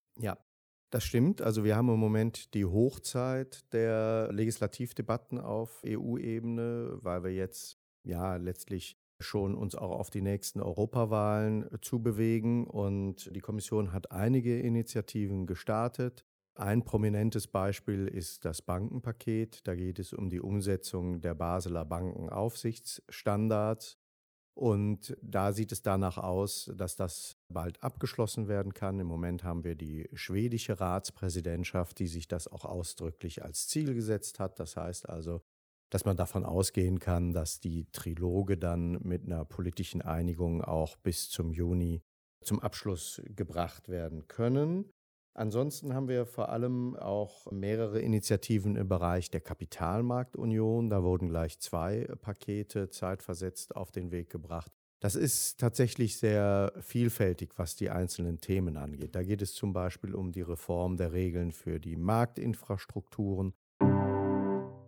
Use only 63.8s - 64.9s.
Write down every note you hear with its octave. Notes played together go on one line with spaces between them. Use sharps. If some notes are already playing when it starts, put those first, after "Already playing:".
G2 C3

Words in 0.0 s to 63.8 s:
Ja, das stimmt. Also wir haben im Moment die Hochzeit der Legislativdebatten auf EU-Ebene, weil wir jetzt ja letztlich schon uns auch auf die nächsten Europawahlen zubewegen und die Kommission hat einige Initiativen gestartet. Ein prominentes Beispiel ist das Bankenpaket. Da geht es um die Umsetzung der Basler Bankenaufsichtsstandards. Und da sieht es danach aus, dass das bald abgeschlossen werden kann. Im Moment haben wir die schwedische Ratspräsidentschaft, die sich das auch ausdrücklich als Ziel gesetzt hat. Das heißt also, dass man davon ausgehen kann, dass die Triloge dann mit einer politischen Einigung auch bis zum Juni zum Abschluss gebracht werden können. Ansonsten haben wir vor allem auch mehrere Initiativen im Bereich der Kapitalmarktunion. Da wurden gleich zwei Pakete zeitversetzt auf den Weg gebracht. Das ist tatsächlich sehr vielfältig, was die einzelnen Themen angeht. Da geht es zum Beispiel um die Reform der Regeln für die Marktinfrastrukturen.